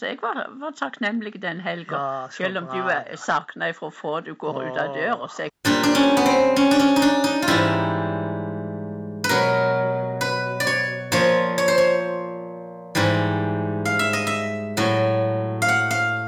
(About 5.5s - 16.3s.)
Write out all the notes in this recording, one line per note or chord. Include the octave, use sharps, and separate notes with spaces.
A#2 G3 D4
D4
C#4
B3
C4
C#4
D4
C#4
D#4
D4
D#4
F4
G#2 E3 G3 E4
B4
B2 F#3 A#4
B4
D5
C#5
A#2 F3 C#5
C#5
C5
C#5
G#2 E3 G3
F5
E5
D#5
E5
A2 F#3
F5
F#5
F5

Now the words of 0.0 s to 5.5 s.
Så jeg var, var takknemlig den helga. Ja, Selv om du er savna ifra få du går ut av døra, så er